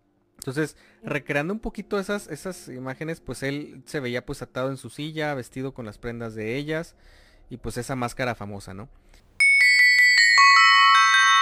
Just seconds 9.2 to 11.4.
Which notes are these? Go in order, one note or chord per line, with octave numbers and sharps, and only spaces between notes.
C#7
B6
B6
B6
A#6
C#6
E6
G6
G6